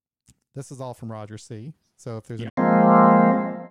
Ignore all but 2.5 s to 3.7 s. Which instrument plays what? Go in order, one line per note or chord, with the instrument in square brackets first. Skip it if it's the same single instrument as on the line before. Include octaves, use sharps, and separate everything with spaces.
[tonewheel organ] F3 G#3 A#3 C4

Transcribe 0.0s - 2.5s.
This is all from Roger C. So if there's Yeah.